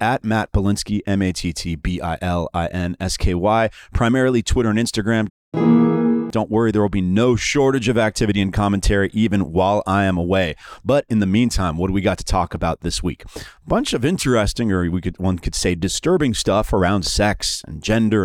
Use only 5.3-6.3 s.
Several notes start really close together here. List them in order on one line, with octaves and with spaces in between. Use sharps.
E3 G#4 A#3